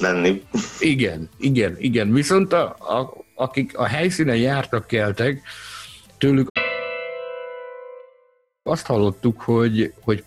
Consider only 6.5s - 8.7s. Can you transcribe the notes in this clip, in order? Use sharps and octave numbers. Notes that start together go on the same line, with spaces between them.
B4 C5 D5 E5